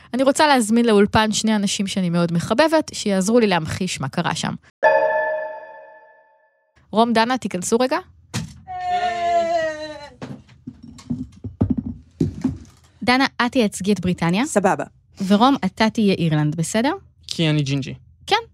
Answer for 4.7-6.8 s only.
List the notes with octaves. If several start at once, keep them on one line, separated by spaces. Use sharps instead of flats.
C#5 D#5 A5